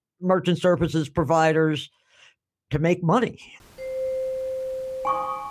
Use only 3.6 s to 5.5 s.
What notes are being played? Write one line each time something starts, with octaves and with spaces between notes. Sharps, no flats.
C5
G#5 C#6 D#6